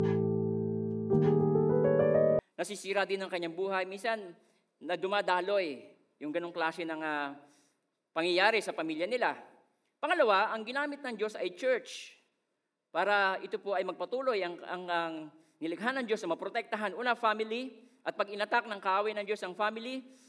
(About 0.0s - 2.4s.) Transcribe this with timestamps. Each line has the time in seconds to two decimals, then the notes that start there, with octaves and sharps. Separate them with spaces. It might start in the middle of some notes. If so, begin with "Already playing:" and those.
Already playing: A2 E3 A3 G4
1.10 D#3 G3 A#3 G4
1.25 G#4
1.40 G#4
1.55 A4
1.69 B4
1.84 C#5
1.99 D5
2.14 D#5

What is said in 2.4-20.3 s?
nasisira din ng kanyang buhay. Minsan, na dumadaloy yung ganong klase ng ah, pangyayari sa pamilya nila. Pangalawa, ang ginamit ng Diyos ay church para ito po ay magpatuloy ang, ang, ang nilikha ng Diyos na maprotektahan. Una, family. At pag inatak ng kaaway ng Diyos ang family,